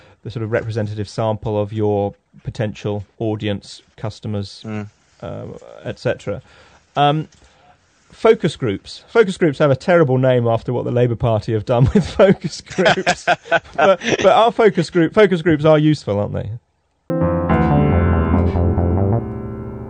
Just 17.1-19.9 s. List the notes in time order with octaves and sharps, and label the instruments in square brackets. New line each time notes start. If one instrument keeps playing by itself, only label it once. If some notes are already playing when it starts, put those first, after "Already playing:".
Already playing: [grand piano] D3 C4 [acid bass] E3
[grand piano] F2
[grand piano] D2 [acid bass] E3
[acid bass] D3
[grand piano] G3
[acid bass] F2
[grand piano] E1
[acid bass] E2
[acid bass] F2 [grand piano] G3
[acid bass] F2
[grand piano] A2
[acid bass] F2
[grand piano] A2
[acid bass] G2
A#2